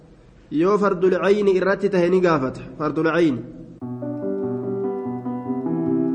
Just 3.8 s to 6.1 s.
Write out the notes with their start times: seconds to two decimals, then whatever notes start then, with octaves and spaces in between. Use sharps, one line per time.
3.81 B2
4.02 D4
4.22 G3
4.43 B2
4.63 G3
4.84 B3
5.05 B2
5.25 B3
5.45 C3
5.66 E3
5.86 C3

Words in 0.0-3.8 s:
يو فرد العين إرتي تهني قافت فرد العين.